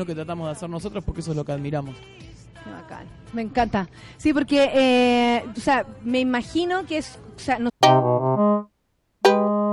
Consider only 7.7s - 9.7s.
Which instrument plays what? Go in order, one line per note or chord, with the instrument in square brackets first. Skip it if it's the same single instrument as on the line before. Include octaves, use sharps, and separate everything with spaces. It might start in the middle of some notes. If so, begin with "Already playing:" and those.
[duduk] C3 [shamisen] D#4 G4
[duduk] B2
C3
G#3
[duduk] G#3 [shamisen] G4 B4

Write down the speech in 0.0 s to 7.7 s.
lo que tratamos de hacer nosotros porque eso es lo que admiramos bacán. Me encanta. Sí, porque, eh, o sea, me imagino que es, o sea, no